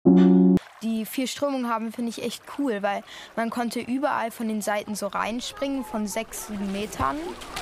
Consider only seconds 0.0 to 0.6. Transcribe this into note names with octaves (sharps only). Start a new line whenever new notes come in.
F#3 C#4 F4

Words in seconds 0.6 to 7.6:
die viel Strömung haben, finde ich echt cool, weil man konnte überall von den Seiten so reinspringen, von sechs, sieben Metern.